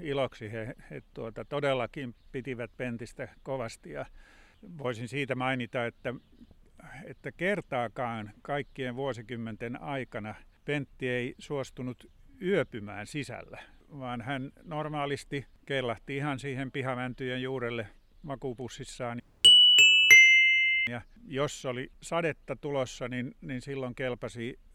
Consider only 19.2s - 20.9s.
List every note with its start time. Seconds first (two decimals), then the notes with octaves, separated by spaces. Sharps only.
19.45 F#7
19.79 E7
20.11 C7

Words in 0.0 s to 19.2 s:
iloksi. He, he tuota, todellakin pitivät Pentistä kovasti ja voisin siitä mainita, että, että kertaakaan kaikkien vuosikymmenten aikana Pentti ei suostunut yöpymään sisällä, vaan hän normaalisti kellahti ihan siihen pihamäntyjen juurelle makupussissaan